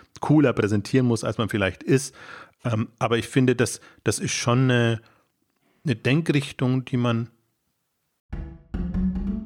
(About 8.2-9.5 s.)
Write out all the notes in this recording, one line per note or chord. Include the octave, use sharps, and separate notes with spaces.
E3
F3
F#3
G3
A3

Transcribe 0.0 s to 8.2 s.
cooler präsentieren muss, als man vielleicht ist. Ähm, aber ich finde, das, das ist schon eine, eine Denkrichtung, die man